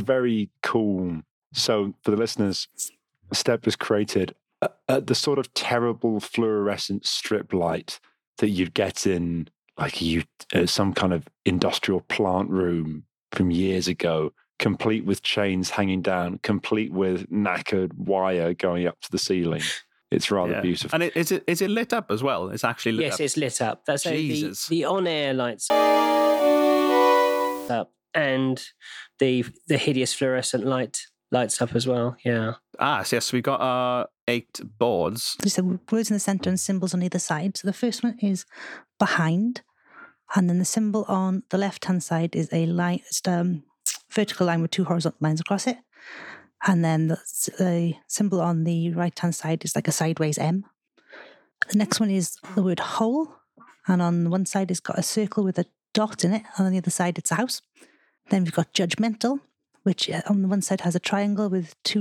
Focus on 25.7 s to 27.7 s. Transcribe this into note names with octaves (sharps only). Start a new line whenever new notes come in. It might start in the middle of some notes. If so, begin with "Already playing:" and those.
Already playing: A#3 D#4 G#4 D5
D4 F#4 D5
B4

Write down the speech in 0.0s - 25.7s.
very cool. So, for the listeners, Step has created a, a, the sort of terrible fluorescent strip light that you'd get in like you uh, some kind of industrial plant room from years ago, complete with chains hanging down, complete with knackered wire going up to the ceiling. It's rather Yeah. beautiful. And it, is it is it lit up as well? It's actually lit yes, up. it's lit up. That's so the, the on air lights